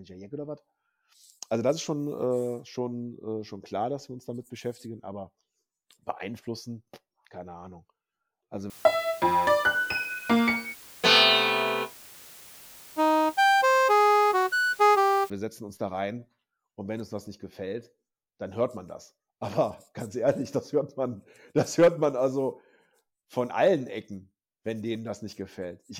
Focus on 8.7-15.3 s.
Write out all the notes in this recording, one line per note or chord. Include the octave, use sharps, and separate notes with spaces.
E5
F2
D5
F#6
D#7
A#3
C#7
C3 A3 B3
D#4
G5
C5
G#4
F#4
F#6
G#4
G4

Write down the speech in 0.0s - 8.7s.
ja oder was? Also das ist schon, äh, schon, äh, schon klar, dass wir uns damit beschäftigen, aber beeinflussen, keine Ahnung. Also